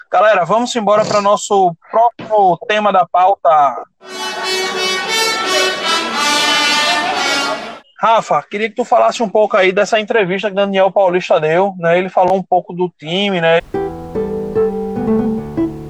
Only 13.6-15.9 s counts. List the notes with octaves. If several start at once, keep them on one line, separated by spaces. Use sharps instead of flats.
E2 G4
G3 A4
G3 A4
D2 B3
A3
B3
D2
E4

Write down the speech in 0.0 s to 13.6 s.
Galera, vamos embora para nosso próximo tema da pauta. Rafa, queria que tu falasse um pouco aí dessa entrevista que Daniel Paulista deu, né? Ele falou um pouco do time, né?